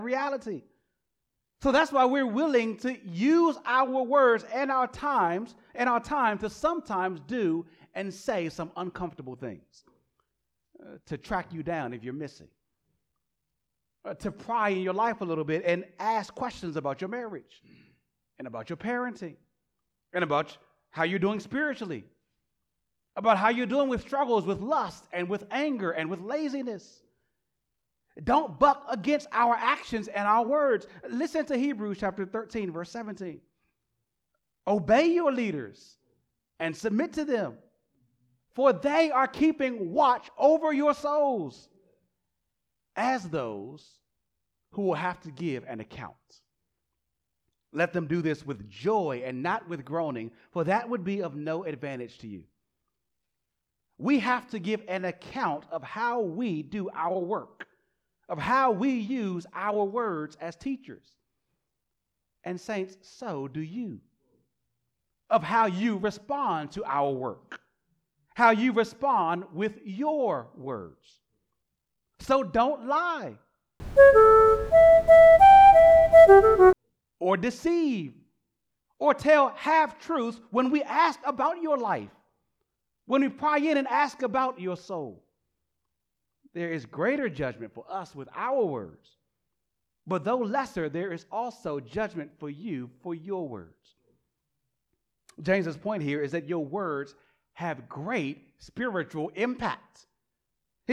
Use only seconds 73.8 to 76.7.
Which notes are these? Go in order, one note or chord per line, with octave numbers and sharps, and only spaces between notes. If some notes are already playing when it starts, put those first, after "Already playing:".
C#5
A4
E5
E5
G5
E5
E5
G4
A4
F#4